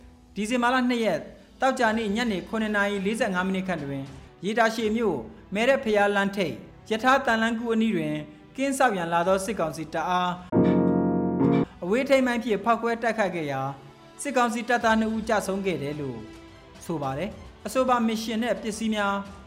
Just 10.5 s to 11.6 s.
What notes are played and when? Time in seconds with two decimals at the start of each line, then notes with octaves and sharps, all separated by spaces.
10.52 F#2 C#3 F3 A#3 D#4
11.40 C#3 F3 A#3